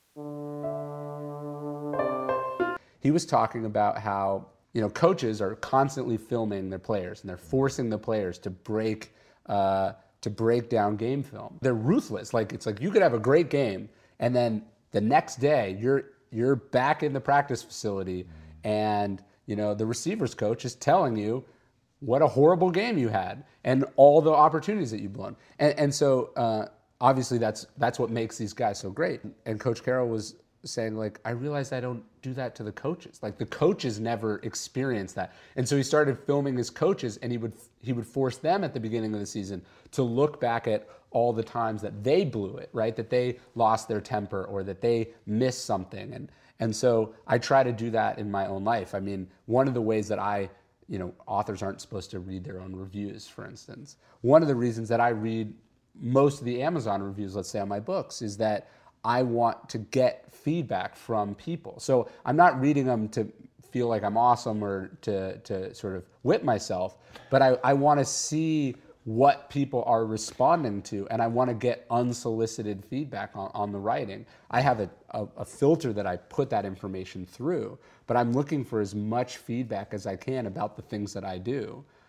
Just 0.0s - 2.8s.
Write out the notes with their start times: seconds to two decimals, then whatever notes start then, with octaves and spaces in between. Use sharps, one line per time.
0.18 D3
0.63 E5
1.93 C5
1.99 C3 D5
2.29 C5
2.60 F4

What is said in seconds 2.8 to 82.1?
he was talking about how you know coaches are constantly filming their players and they're forcing the players to break. Uh, to break down game film. They're ruthless. Like it's like you could have a great game and then the next day you're you're back in the practice facility and you know the receivers coach is telling you what a horrible game you had and all the opportunities that you've blown. And, and so uh, obviously that's that's what makes these guys so great. And Coach Carroll was saying like I realized I don't do that to the coaches. Like the coaches never experience that. And so he started filming his coaches and he would he would force them at the beginning of the season to look back at all the times that they blew it, right? That they lost their temper or that they missed something. And and so I try to do that in my own life. I mean, one of the ways that I you know, authors aren't supposed to read their own reviews, for instance. One of the reasons that I read most of the Amazon reviews, let's say on my books, is that I want to get feedback from people. So I'm not reading them to feel like I'm awesome or to, to sort of whip myself, but I, I want to see what people are responding to and I want to get unsolicited feedback on, on the writing. I have a, a, a filter that I put that information through, but I'm looking for as much feedback as I can about the things that I do